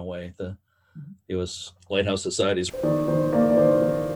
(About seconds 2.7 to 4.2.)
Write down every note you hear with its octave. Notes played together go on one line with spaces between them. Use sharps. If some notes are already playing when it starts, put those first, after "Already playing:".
C5
D#3 D5
D#3 C5
A#3 D5
D5
D#3 C5
D#3